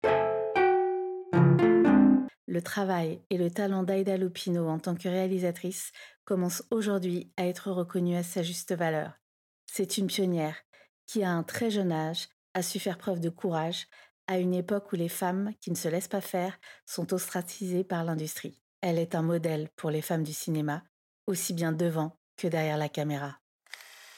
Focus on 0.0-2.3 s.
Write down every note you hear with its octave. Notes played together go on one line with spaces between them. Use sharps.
A4 C5 D5 E5 G#5
F#4 G5
C#3 E3 F3
A3 F4
G#3 C4 D4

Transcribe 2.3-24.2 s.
le travail et le talent d'Aida Lupino en tant que réalisatrice commencent aujourd'hui à être reconnus à sa juste valeur. C'est une pionnière qui, à un très jeune âge, a su faire preuve de courage à une époque où les femmes qui ne se laissent pas faire sont ostracisées par l'industrie. Elle est un modèle pour les femmes du cinéma, aussi bien devant que derrière la caméra.